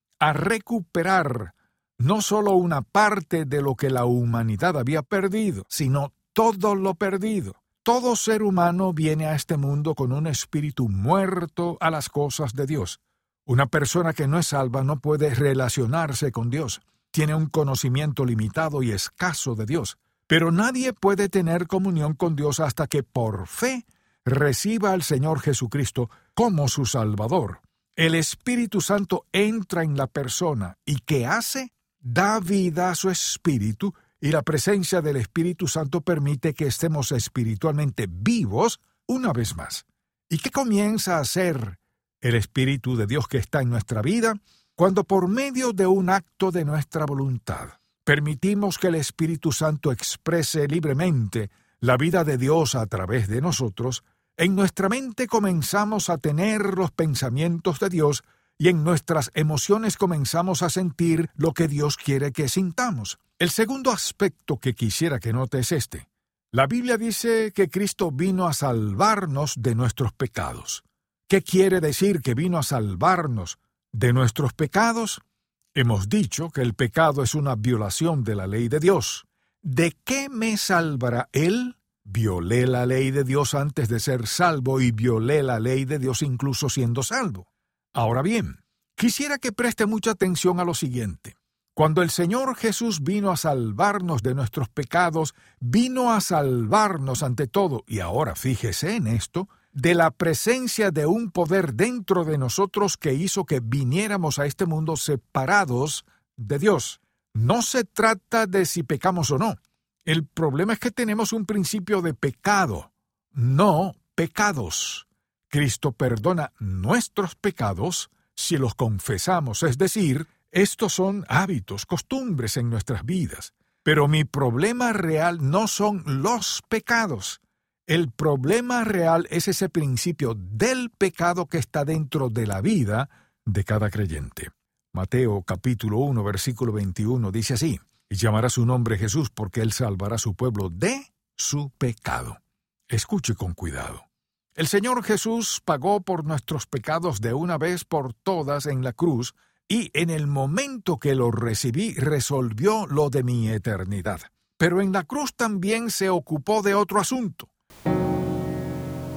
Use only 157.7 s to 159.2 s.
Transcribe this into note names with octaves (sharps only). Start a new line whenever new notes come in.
F1 D#2 D#3 F#3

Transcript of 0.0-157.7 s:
A recuperar no solo una parte de lo que la humanidad había perdido, sino todo lo perdido. Todo ser humano viene a este mundo con un espíritu muerto a las cosas de Dios. Una persona que no es salva no puede relacionarse con Dios. Tiene un conocimiento limitado y escaso de Dios. Pero nadie puede tener comunión con Dios hasta que por fe reciba al Señor Jesucristo como su Salvador. El Espíritu Santo entra en la persona y ¿qué hace? Da vida a su espíritu y la presencia del Espíritu Santo permite que estemos espiritualmente vivos una vez más. ¿Y qué comienza a hacer el Espíritu de Dios que está en nuestra vida? Cuando por medio de un acto de nuestra voluntad permitimos que el Espíritu Santo exprese libremente la vida de Dios a través de nosotros, en nuestra mente comenzamos a tener los pensamientos de Dios y en nuestras emociones comenzamos a sentir lo que Dios quiere que sintamos. El segundo aspecto que quisiera que note es este. La Biblia dice que Cristo vino a salvarnos de nuestros pecados. ¿Qué quiere decir que vino a salvarnos de nuestros pecados? Hemos dicho que el pecado es una violación de la ley de Dios. ¿De qué me salvará Él? Violé la ley de Dios antes de ser salvo y violé la ley de Dios incluso siendo salvo. Ahora bien, quisiera que preste mucha atención a lo siguiente. Cuando el Señor Jesús vino a salvarnos de nuestros pecados, vino a salvarnos ante todo, y ahora fíjese en esto, de la presencia de un poder dentro de nosotros que hizo que viniéramos a este mundo separados de Dios. No se trata de si pecamos o no. El problema es que tenemos un principio de pecado, no pecados. Cristo perdona nuestros pecados si los confesamos, es decir, estos son hábitos, costumbres en nuestras vidas. Pero mi problema real no son los pecados. El problema real es ese principio del pecado que está dentro de la vida de cada creyente. Mateo capítulo 1 versículo 21 dice así, y llamará su nombre Jesús porque él salvará a su pueblo de su pecado. Escuche con cuidado. El Señor Jesús pagó por nuestros pecados de una vez por todas en la cruz, y en el momento que lo recibí resolvió lo de mi eternidad. Pero en la cruz también se ocupó de otro asunto.